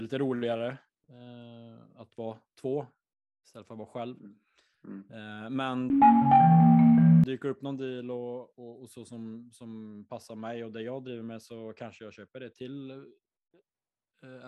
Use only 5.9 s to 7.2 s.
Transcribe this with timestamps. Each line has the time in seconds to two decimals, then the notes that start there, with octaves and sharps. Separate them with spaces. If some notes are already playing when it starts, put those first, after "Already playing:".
Already playing: C#4
6.02 A#3 G#5
6.21 C#3
6.31 G5
6.40 E3
6.60 A#3
6.79 A#3
6.98 E3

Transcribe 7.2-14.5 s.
dyker upp någon deal och, och, och så som, som passar mig och det jag driver med så kanske jag köper det till eh,